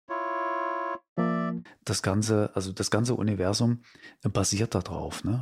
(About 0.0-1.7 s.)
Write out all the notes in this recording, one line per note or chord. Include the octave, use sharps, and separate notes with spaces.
E4 F4 C#5
F3 A#3 D5 E5